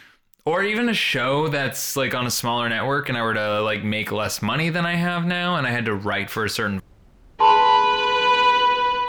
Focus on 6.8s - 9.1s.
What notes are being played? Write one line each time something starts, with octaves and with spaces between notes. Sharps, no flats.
G#4 B4 A5 B5 C6